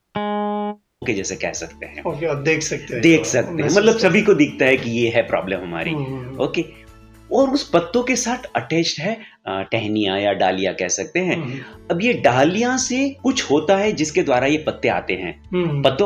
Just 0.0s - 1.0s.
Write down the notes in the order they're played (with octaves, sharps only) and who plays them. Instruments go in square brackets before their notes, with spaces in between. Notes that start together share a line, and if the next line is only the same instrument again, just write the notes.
[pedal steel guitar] G#3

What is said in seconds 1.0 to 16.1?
के जैसे कह सकते हैं। देख सकते हैं देख सकते हैं। मतलब सभी को दिखता है कि ये है प्रॉब्लम हमारी। ओके हम्म, और उस पत्तों के साथ अटैच्ड है टहनिया या डालिया कह सकते हैं हम्म। अब ये डालिया से कुछ होता है जिसके द्वारा ये पत्ते आते हैं हम्म। पत्तों